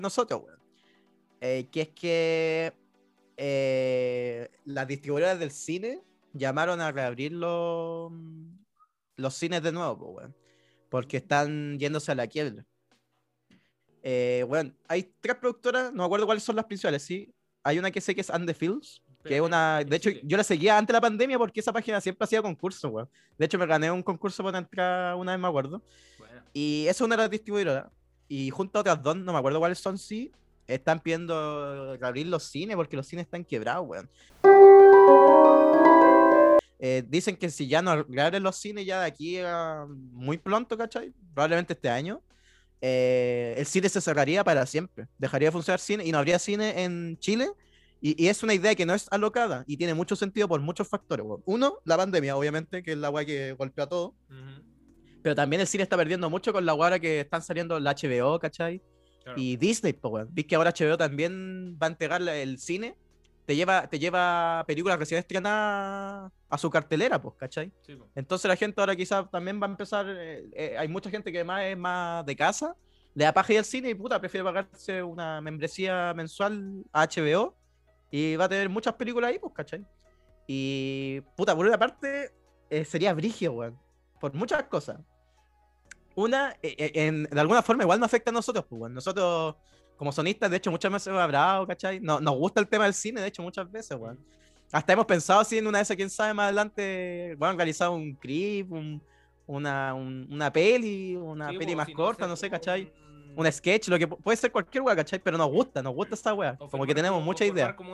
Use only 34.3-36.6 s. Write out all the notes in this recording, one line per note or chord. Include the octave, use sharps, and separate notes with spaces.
G4
C#6
G5
B5
C#4
D#4
D#6
E4
B5
C5
D5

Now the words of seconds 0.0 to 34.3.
nosotros, weón. Eh, que es que eh, las distribuidoras del cine llamaron a reabrir los, los cines de nuevo, po, weón. Porque están yéndose a la quiebra. Eh, weón, hay tres productoras, no me acuerdo cuáles son las principales, sí. hay una que sé que es And the Fields, que es una. De hecho, yo la seguía antes de la pandemia porque esa página siempre hacía concursos, weón. De hecho, me gané un concurso para entrar una vez, me acuerdo. Bueno, Y esa es una de las distribuidoras. Y junto a otras dos, no me acuerdo cuáles son, sí, están pidiendo reabrir los cines porque los cines están quebrados, weón.